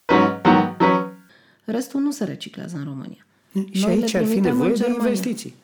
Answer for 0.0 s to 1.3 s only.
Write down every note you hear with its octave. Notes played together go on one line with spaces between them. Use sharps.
G#2 F#3 C#4 B4
G#2 D#3 F#3 B3 F#4
F#3 C#4 B4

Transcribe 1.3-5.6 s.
restul nu se reciclează în România. Și Noi aici ar fi nevoie de investiții.